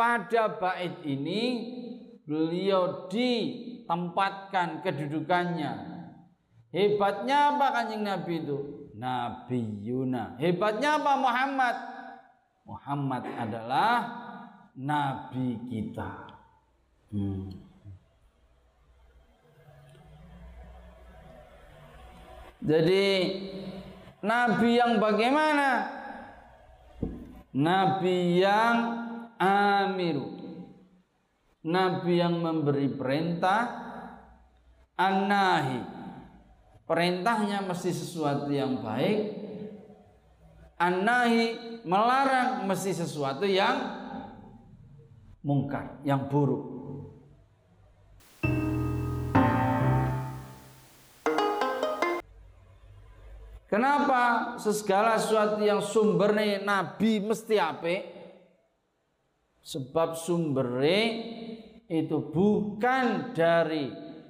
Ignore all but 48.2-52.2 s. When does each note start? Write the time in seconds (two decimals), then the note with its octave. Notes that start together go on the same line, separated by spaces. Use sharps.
48.43 E1 D#4 E7
49.35 A#1 C4 A5
49.81 C2
51.26 D#3
51.38 G#4
51.61 C4
51.83 D#5
52.02 F4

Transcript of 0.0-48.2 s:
pada bait ini beliau ditempatkan kedudukannya. Hebatnya apa kanjeng Nabi itu? Nabi Yuna. Hebatnya apa Muhammad? Muhammad adalah Nabi kita. Hmm. Jadi Nabi yang bagaimana? Nabi yang amiru. Nabi yang memberi perintah An-Nahi. Perintahnya mesti sesuatu yang baik. Anahi melarang mesti sesuatu yang mungkar yang buruk